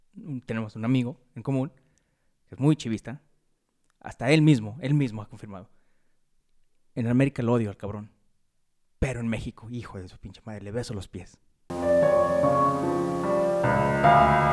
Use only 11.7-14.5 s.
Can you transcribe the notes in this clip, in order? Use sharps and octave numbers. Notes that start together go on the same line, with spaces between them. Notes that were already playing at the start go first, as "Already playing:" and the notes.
Already playing: F2
D5
F2 C#5
D5
C#3 C#6
F3
G3
C#2
D2 F5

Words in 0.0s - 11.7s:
tenemos un amigo en común que es muy chivista. Hasta él mismo, él mismo ha confirmado. En América lo odio al cabrón. Pero en México, hijo de su pinche madre, le beso los pies.